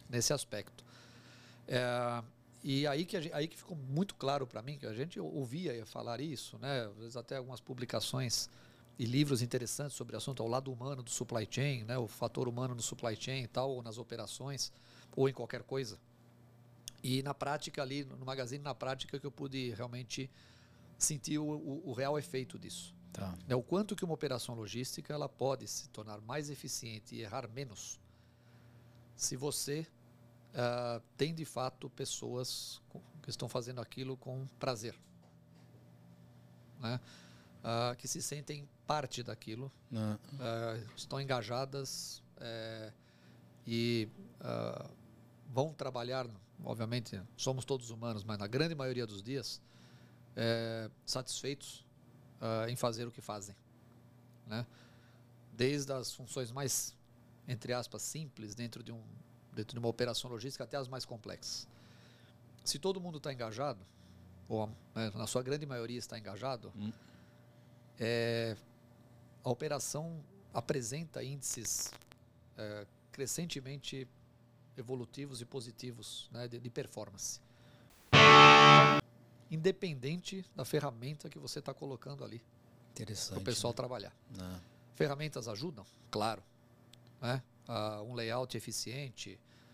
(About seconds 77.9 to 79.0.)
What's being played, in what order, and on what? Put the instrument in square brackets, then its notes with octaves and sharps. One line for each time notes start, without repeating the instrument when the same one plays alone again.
[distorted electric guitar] D3 A3